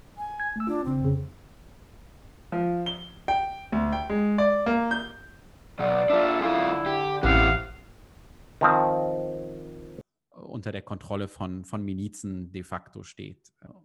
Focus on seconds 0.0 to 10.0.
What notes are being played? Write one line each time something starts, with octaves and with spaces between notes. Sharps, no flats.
G#5
G#6
A3 E6
D4 F4
G#1 C#3 C4
F2 C#3
F3
G7
G5
D2
G5
G#3
D5
A#3
G6
B2 F#3 D5
D4 F4 A4 E5
F#2 D3 E4 F4 G#4 F5
G4
A1 F#2 E3 C4 E4 G4 F5 F#5
D#3 F3 C4